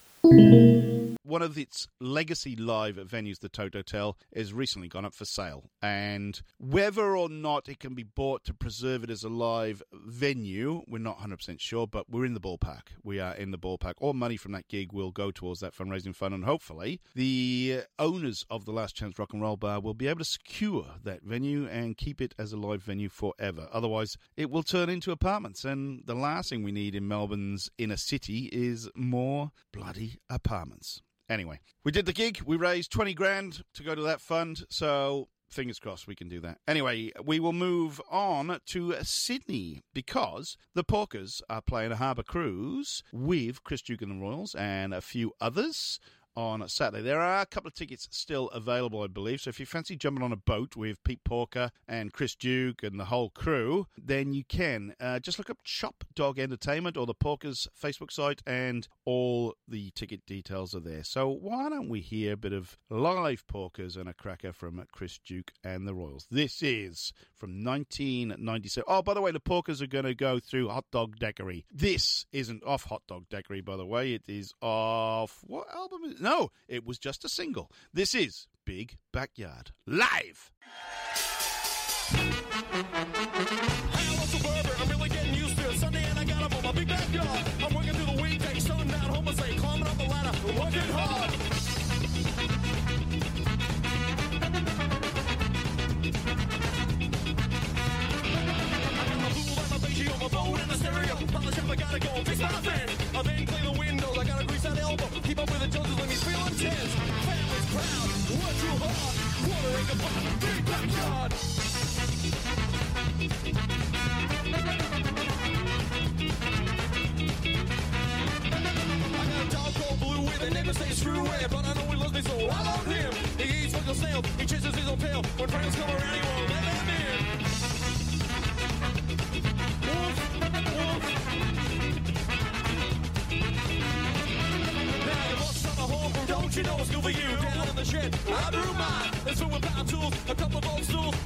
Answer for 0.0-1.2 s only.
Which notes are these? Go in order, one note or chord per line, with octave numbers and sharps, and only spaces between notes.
E4
C3
G#3
B2
A#3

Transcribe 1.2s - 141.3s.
one of its legacy live venues, the Tote Hotel, has recently gone up for sale. And whether or not it can be bought to preserve it as a live venue, we're not 100% sure, but we're in the ballpark. We are in the ballpark. All money from that gig will go towards that fundraising fund. And hopefully, the owners of the Last Chance Rock and Roll Bar will be able to secure that venue and keep it as a live venue forever. Otherwise, it will turn into apartments. And the last thing we need in Melbourne's inner city is more bloody apartments. Anyway, we did the gig. We raised 20 grand to go to that fund. So fingers crossed we can do that. Anyway, we will move on to Sydney because the Porkers are playing a harbour cruise with Chris Duke and the Royals and a few others on Saturday. There are a couple of tickets still available, I believe. So if you fancy jumping on a boat with Pete Porker and Chris Duke and the whole crew, then you can. Uh, just look up Chop Dog Entertainment or the Porkers Facebook site, and all the ticket details are there. So why don't we hear a bit of live Porkers and a cracker from Chris Duke and the Royals? This is from 1997. Oh, by the way, the Porkers are going to go through Hot Dog Daiquiri. This isn't off Hot Dog Daiquiri, by the way. It is off. What album is No, it was just a single. This is Big Backyard. Live! I'm really getting used to it. Sunday and I got up on my big backyard. I'm working through the weekday, shutting down homicide, climbing up the ladder, working hard. on my boat and the stereo. Polish up, I gotta go fix my fan. I then clean the windows, I gotta grease that elbow. Keep up with the Joneses, let me feel intense. Family's proud, work too hard. Quarter acre farm, big backyard. I got a dog called Blue with a neighbor say screw it, but I know he loves me so I love him. He eats fucking snails, he chases his own tail. When friends come around, he won't let them in. Home, don't you know it's good for you? Down in the shed, I brew mine. It's full with power tools, a couple of old stools.